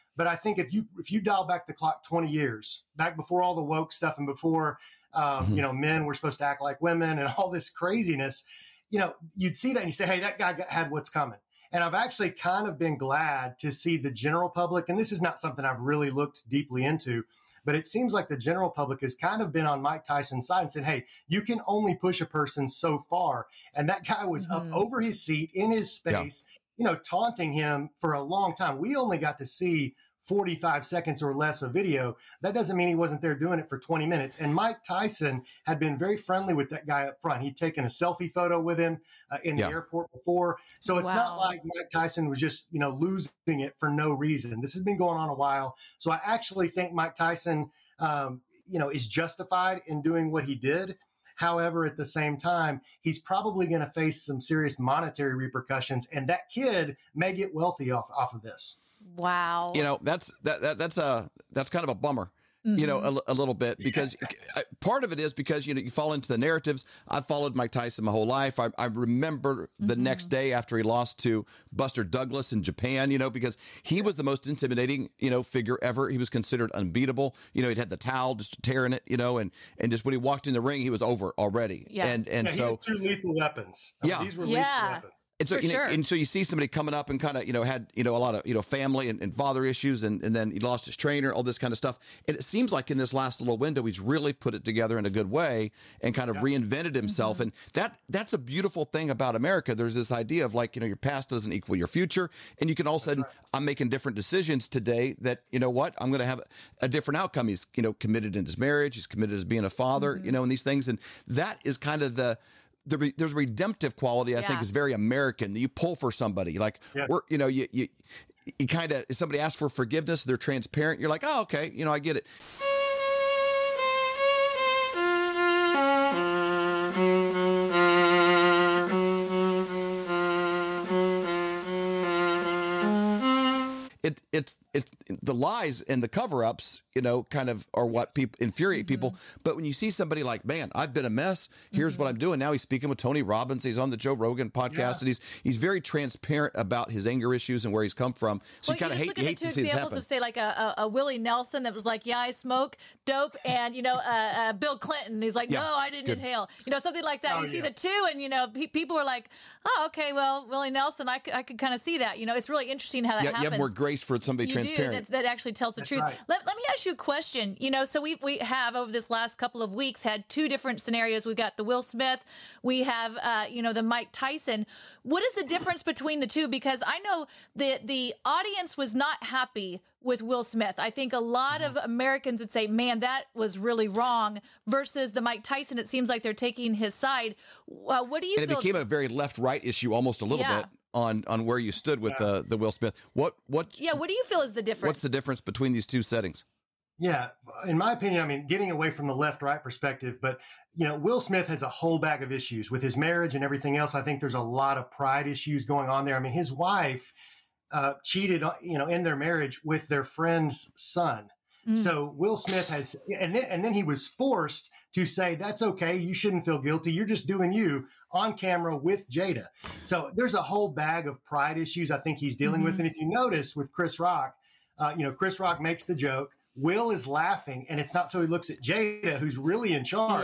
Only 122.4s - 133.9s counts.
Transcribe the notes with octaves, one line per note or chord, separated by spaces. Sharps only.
C#5
C#5
C5
C#5
C5
F4
F4
C#4
F3
F#3
F#3
F3
F#3
F#3
F#3
F3
F#3
F3
F#3
F3
F3
G#3
C4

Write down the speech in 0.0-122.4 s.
But I think if you if you dial back the clock 20 years, back before all the woke stuff and before um, mm-hmm. you know men were supposed to act like women and all this craziness, you know, you'd see that and you say, hey, that guy got, had what's coming. And I've actually kind of been glad to see the general public, and this is not something I've really looked deeply into, but it seems like the general public has kind of been on Mike Tyson's side and said, hey, you can only push a person so far. And that guy was up mm-hmm. over his seat in his space, you know, taunting him for a long time. We only got to see 45 seconds or less of video. That doesn't mean he wasn't there doing it for 20 minutes. And Mike Tyson had been very friendly with that guy up front. He'd taken a selfie photo with him uh, in Yeah. the airport before. So it's not like Mike Tyson was just, you know, losing it for no reason. This has been going on a while. So I actually think Mike Tyson, um, you know, is justified in doing what he did. However, at the same time, he's probably going to face some serious monetary repercussions, and that kid may get wealthy off off of this. Wow. You know, that's that, that that's a that's kind of a bummer. You know, a, a little bit because uh, part of it is because you know you fall into the narratives. I've followed Mike Tyson my whole life. I, I remember the next day after he lost to Buster Douglas in Japan. You know, because he was the most intimidating you know figure ever. He was considered unbeatable. You know, he'd had the towel just tearing it. You know, and and just when he walked in the ring, he was over already. Yeah. And and Yeah, he so had two lethal weapons. I mean, Yeah. these were Yeah. lethal weapons. And so, For you know, sure. and so you see somebody coming up and kind of, you know, had, you know, a lot of, you know, family and, and father issues and, and then he lost his trainer, all this kind of stuff. And it seems like in this last little window, he's really put it together in a good way and kind of reinvented himself. Mm-hmm. And that, that's a beautiful thing about America. There's this idea of like, you know, your past doesn't equal your future. And you can all of a sudden, I'm making different decisions today that, you know what, I'm going to have a different outcome. He's, you know, committed in his marriage. He's committed as being a father, Mm-hmm. you know, and these things. And that is kind of the, the re, there's a redemptive quality I think is very American. You pull for somebody like Yeah. we're you know you you you kind of if somebody asks for forgiveness, they're transparent. You're like, oh okay, you know I get it.